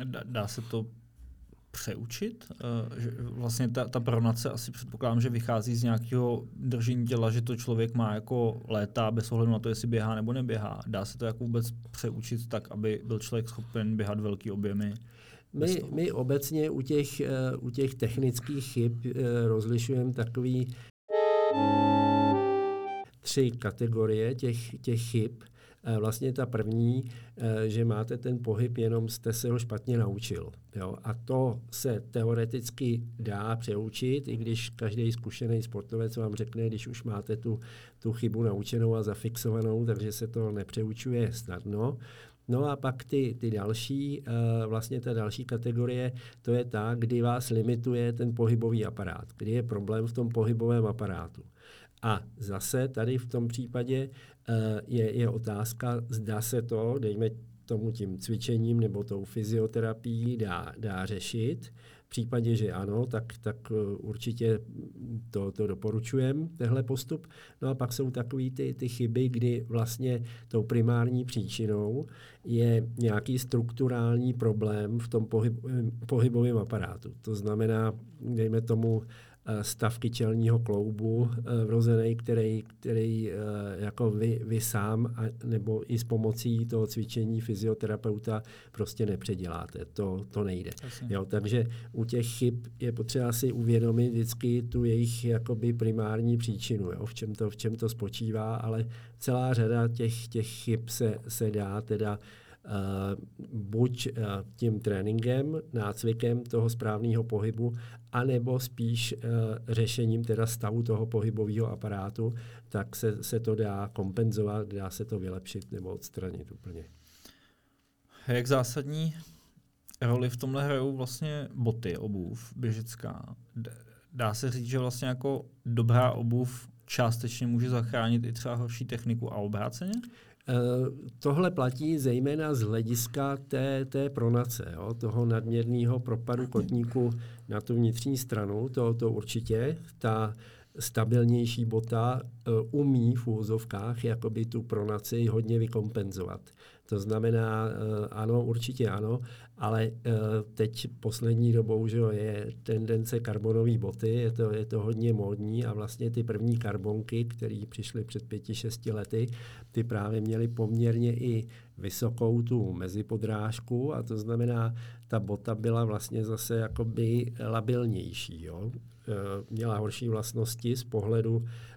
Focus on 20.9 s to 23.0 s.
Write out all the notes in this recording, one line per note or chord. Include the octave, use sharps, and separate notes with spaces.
G#4 A4 D#5
G#2 C#4 A5
G4
G5